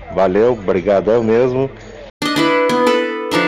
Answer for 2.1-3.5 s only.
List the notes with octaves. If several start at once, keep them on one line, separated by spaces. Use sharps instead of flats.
D4 D#5
D4 E4 B4
B3
A4 B4
F3 D4 D#4 E5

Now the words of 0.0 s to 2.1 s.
Valeu, brigadão mesmo.